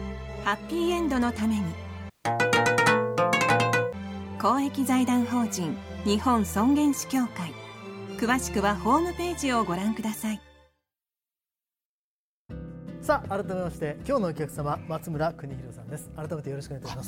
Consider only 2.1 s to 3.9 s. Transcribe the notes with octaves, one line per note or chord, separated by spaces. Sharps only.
A#2
B4
A#2 A#4
B4
A#4
A3 B4
F3
C#5
C5
A#2 B4
C5
B4